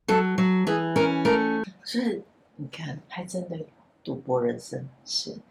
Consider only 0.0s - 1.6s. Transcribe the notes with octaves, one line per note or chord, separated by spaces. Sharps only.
F#3 A4
F#3
E3 G#4
C#4 A#4
A3 A#4